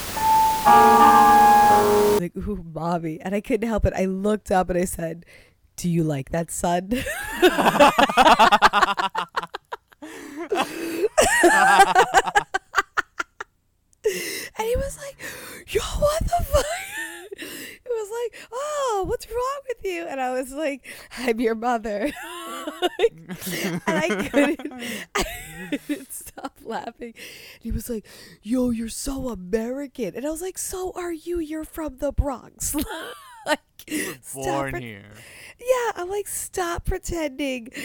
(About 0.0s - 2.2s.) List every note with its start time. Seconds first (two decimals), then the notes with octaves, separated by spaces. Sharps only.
0.16 A5
0.66 A3 A#3 F#4 G#5
1.00 D4 C5 G#5
1.69 G#2